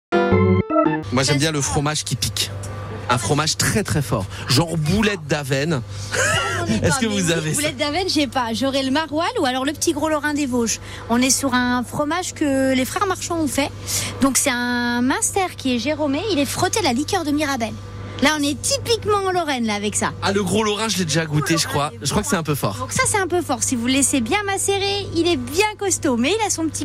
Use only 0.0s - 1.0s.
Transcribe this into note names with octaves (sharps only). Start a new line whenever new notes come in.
G3 B3 F4
G2 F#3 A4 C6
D#4 E5
D#3 A5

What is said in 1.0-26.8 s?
Moi j'aime bien le fromage qui pique. Un fromage très très fort, genre boulette d'avenne. Est-ce que vous avez Boulette d'Avenne, j'ai pas. J'aurais le maroilles ou alors le petit gros lorrain des Vosges. On est sur un fromage que les frères marchands ont fait. Donc c'est un master qui est Jérômé. Il est frotté à la liqueur de Mirabelle. Là, on est typiquement en Lorraine là avec ça. Ah le gros Lorrain, je l'ai déjà goûté, je crois. Je crois que c'est un peu fort. Donc ça c'est un peu fort. Si vous le laissez bien macérer, il est bien costaud, mais il a son petit